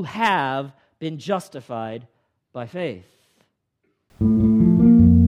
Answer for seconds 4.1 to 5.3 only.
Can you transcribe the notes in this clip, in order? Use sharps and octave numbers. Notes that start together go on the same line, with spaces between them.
A2
A2
F3
A#3
F2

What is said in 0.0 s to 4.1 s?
have been justified by faith.